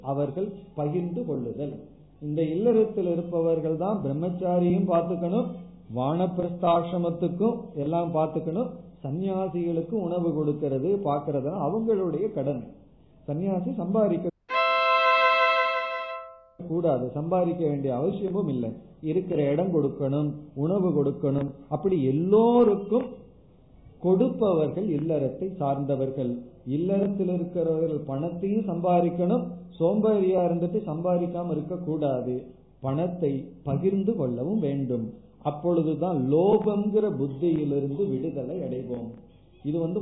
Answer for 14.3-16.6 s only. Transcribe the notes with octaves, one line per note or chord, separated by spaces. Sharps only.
C5 E5